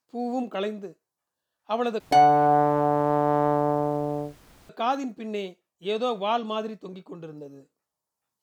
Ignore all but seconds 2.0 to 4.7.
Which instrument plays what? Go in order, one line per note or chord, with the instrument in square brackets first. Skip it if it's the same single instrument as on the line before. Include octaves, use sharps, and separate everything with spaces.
[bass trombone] D3 [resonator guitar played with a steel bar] F#5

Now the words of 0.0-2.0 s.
பூவும் கலைந்து அவளது